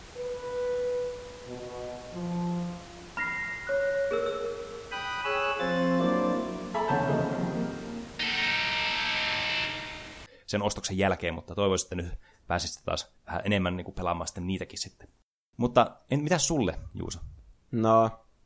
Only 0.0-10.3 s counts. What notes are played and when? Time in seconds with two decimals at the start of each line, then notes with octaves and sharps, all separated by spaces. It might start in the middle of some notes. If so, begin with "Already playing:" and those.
0.17 B4
1.47 B2
2.12 F3
3.17 B5 F6 A#6 C7
3.67 C#5 F#6
4.11 G#4 A#4 E6
4.26 E6
4.92 G5 B5 D#6 F#6
5.24 G#4 C#5 E6 F#6
5.59 F3 C4 F4 C5 A6
6.00 F#3 A#3 D4 E4 C5 D5
6.74 A4 E5 G#5 A#5 B5
6.88 E2 D3 B3 C#4 A5 G6
7.07 C#3 F3 G3 A#3 C4 D#4
7.29 F2 D#3
7.54 A#3
8.20 D#4 A4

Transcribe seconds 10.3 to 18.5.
sen ostoksen jälkeen, mutta toivoisin, että nyt pääsisit taas vähän enemmän niin kuin pelaamaan sitten niitäkin sitten. Mutta en, mitä sulle, Juuso? No,